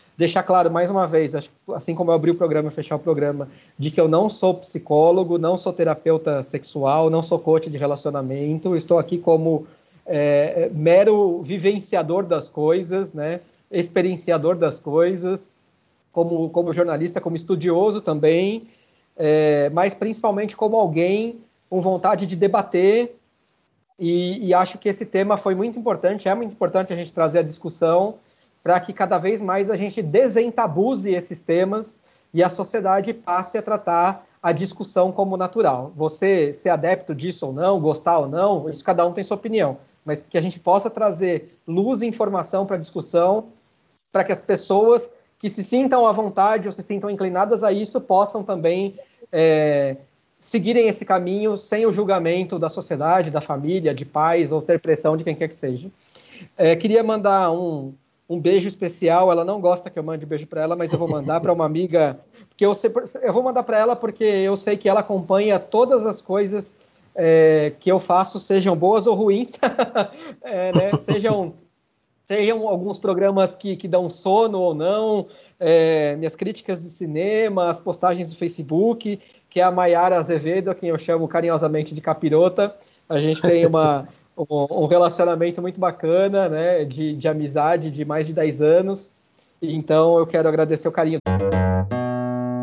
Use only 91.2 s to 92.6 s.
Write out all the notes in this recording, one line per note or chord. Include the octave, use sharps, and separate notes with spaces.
F#2
G2
F#2
B2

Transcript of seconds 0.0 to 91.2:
deixar claro mais uma vez, assim como eu abri o programa e fechar o programa, de que eu não sou psicólogo, não sou terapeuta sexual, não sou coach de relacionamento, estou aqui como é, mero vivenciador das coisas, né, experienciador das coisas, como, como jornalista, como estudioso também, é, mas principalmente como alguém com vontade de debater e, e, acho que esse tema foi muito importante, é muito importante a gente trazer a discussão para que cada vez mais a gente desentabuse esses temas e a sociedade passe a tratar a discussão como natural. Você ser adepto disso ou não, gostar ou não, isso cada um tem sua opinião, mas que a gente possa trazer luz e informação para a discussão, para que as pessoas que se sintam à vontade ou se sintam inclinadas a isso possam também é, seguirem esse caminho sem o julgamento da sociedade, da família, de pais ou ter pressão de quem quer que seja. É, queria mandar um, um beijo especial. Ela não gosta que eu mande beijo para ela, mas eu vou mandar para uma amiga, porque eu, sei, eu vou mandar para ela porque eu sei que ela acompanha todas as coisas é, que eu faço, sejam boas ou ruins, é, né? sejam sejam alguns programas que, que dão sono ou não, é, minhas críticas de cinema, as postagens do Facebook, que é a Maiara Azevedo, a quem eu chamo carinhosamente de capirota. A gente tem uma, um, relacionamento muito bacana, né, de, de amizade de mais de 10 anos. Então eu quero agradecer o carinho